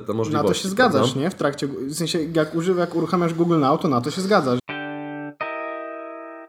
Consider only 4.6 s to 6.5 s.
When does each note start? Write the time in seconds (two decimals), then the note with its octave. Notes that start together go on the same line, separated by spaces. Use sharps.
4.69 D3 D4 G4 G5
5.41 E4 G4 A#4 D#5